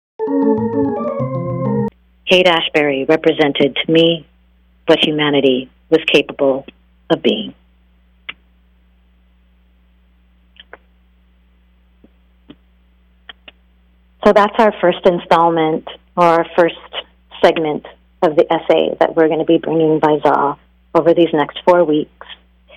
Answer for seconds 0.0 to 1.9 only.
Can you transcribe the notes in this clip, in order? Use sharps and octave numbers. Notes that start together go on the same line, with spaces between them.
A4
C#4 A#4
A3 A4
A2 A#4
C#4 A4
A#3 G#4
D5
A#3 C#5
C3 C5
F3
C3
G#3 A#4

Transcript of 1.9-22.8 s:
Haight Ashbury represented to me what humanity was capable of being. So that's our first installment or our first segment of the essay that we're going to be bringing by Za over these next four weeks.